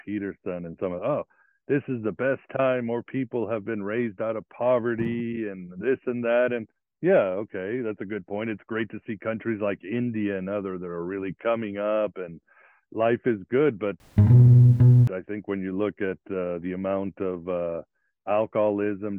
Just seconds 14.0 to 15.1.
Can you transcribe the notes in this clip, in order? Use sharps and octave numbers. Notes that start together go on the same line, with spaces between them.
G#2
B2
B2